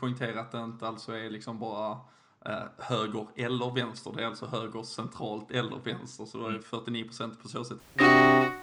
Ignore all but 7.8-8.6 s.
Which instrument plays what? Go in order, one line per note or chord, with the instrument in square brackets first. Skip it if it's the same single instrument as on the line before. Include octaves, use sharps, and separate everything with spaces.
[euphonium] C3 [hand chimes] D4 D#6 A#6 [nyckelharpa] F#4